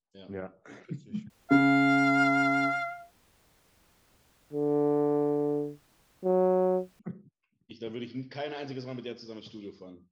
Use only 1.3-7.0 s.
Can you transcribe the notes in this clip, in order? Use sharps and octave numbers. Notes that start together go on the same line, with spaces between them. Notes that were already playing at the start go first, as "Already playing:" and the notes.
C#3 F5
D3
F#3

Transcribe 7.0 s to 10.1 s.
Ich, da würde ich kein einziges Mal mit der zusammen ins Studio fahren.